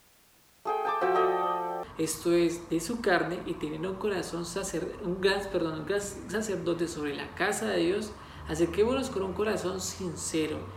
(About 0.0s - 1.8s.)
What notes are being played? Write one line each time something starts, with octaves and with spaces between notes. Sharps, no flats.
A3 G#4 G5
G5 A5 D6
F3 F#4 E5 G5
A4 D5 D#5 G5
D5